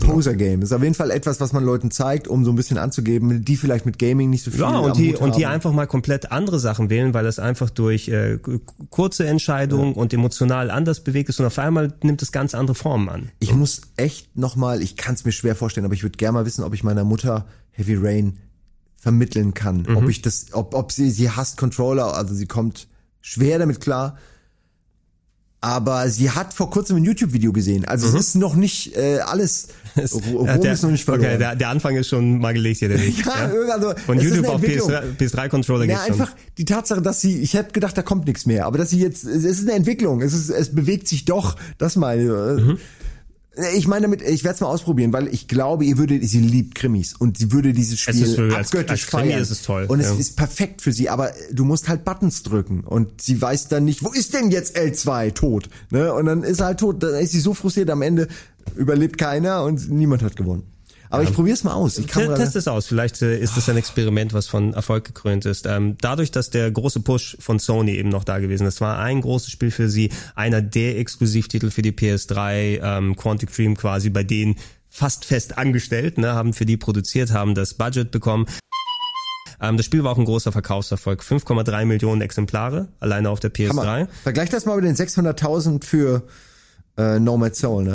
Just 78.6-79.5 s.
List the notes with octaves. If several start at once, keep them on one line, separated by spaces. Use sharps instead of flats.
C6
B5
B5
C6